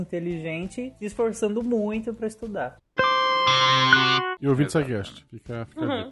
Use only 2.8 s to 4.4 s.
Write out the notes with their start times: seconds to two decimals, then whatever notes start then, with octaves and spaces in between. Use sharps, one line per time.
2.99 C5 C6 D6
3.47 C3
3.93 F#4 F#6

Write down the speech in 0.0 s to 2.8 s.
inteligente se esforçando muito para estudar.